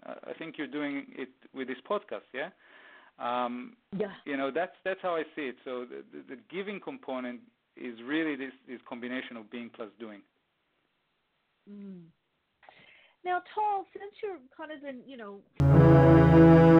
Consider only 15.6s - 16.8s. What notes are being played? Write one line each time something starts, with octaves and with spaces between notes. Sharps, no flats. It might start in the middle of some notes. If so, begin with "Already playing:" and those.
Already playing: E2 C#3
E3